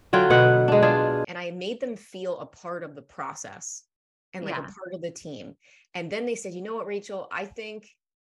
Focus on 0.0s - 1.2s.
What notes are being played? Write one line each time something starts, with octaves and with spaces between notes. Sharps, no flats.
D3 F#3 F4 G5
B2 B4 F#5
G#3 D4
D4 F4 G#4